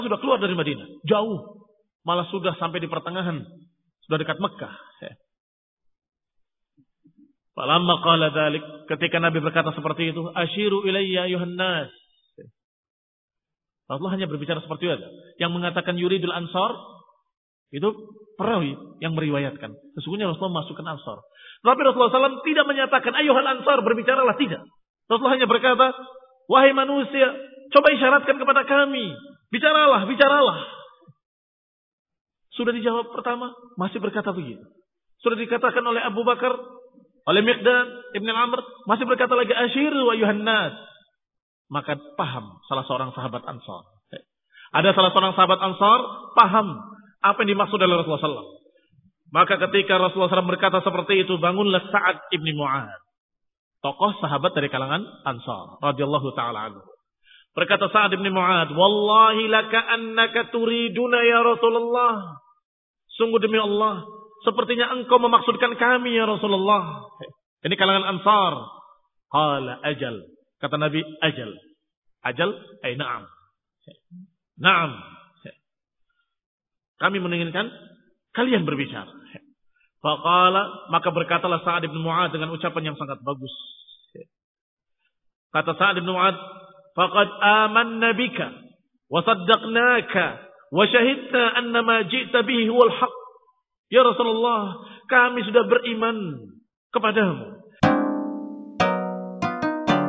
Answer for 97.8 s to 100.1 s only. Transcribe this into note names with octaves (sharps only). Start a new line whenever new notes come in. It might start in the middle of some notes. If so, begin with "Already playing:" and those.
G#3 A3 C4 D4 E4 F#4
F#3 B3 A#4 C#5 D#5
B3 F4
D#4
D3 F#3 B3 F4 G4 D5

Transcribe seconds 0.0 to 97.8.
sudah keluar dari Madinah. Jauh. Malah sudah sampai di pertengahan. Sudah dekat Mekah. Falamma qala dhalik. Ketika Nabi berkata seperti itu. Ashiru ilayya yuhannas. Rasulullah hanya berbicara seperti itu. Yang mengatakan yuridul ansar itu perawi yang meriwayatkan. Sesungguhnya Rasulullah masukkan ansar. Tapi Rasulullah SAW tidak menyatakan ayuhal ansar berbicaralah tidak. Rasulullah hanya berkata, wahai manusia, coba isyaratkan kepada kami. Bicaralah, bicaralah. Sudah dijawab pertama, masih berkata begitu. Sudah dikatakan oleh Abu Bakar, oleh Miqdad, Ibn Amr, masih berkata lagi asyir wa yuhannas maka paham salah seorang sahabat Ansar. Ada salah seorang sahabat Ansar paham apa yang dimaksud oleh Rasulullah SAW. Maka ketika Rasulullah SAW berkata seperti itu, bangunlah Sa'ad ibni Mu'ad. Tokoh sahabat dari kalangan Ansar. radhiyallahu ta'ala anhu. Berkata Sa'ad ibni Mu'ad, Wallahi laka annaka turiduna ya Rasulullah. Sungguh demi Allah, sepertinya engkau memaksudkan kami ya Rasulullah. Ini kalangan Ansar. Qala ajal. Kata Nabi, ajal. Ajal, ay na'am. Na'am. Kami menginginkan kalian berbicara. Faqala, maka berkatalah Sa'ad bin Mu'ad dengan ucapan yang sangat bagus. Kata Sa'ad bin Mu'ad, faqad amanna bika, wa saddaqnaka, wa syahidna anna ma ji'ta bihi huwal. Ya Rasulullah, kami sudah beriman kepadamu